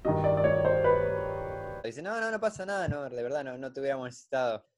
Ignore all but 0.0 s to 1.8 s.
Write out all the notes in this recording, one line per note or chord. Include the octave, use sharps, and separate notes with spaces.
G2 D#3 D#5
D5
D5
C#5
C5
B4